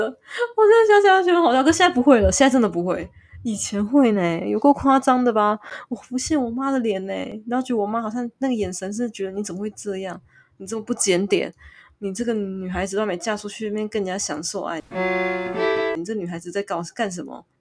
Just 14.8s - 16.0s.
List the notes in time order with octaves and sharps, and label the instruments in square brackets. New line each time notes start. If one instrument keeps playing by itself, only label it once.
[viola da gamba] F#3 F4
E4 G4 A4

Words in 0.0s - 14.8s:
我现在想想觉得好笑，可现在不会了，现在真的不会，以前会呢，有够夸张的吧？我浮现我妈的脸呢，然后觉得我妈好像那个眼神是觉得你怎么会这样？你这么不检点？你这个女孩子都没嫁出去，那边更加享受爱。